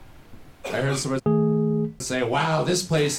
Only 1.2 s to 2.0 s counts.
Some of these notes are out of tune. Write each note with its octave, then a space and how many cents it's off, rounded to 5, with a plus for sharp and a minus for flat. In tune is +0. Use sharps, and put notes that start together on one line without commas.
D#3 +25 A3 +0 G#4 +0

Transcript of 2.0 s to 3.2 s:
say, wow, this place